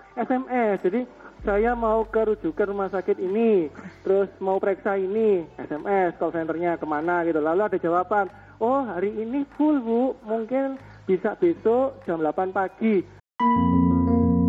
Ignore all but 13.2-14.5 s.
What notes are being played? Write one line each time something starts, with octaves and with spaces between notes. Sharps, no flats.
A#3 B5
F2
F2
F3
A#3
F2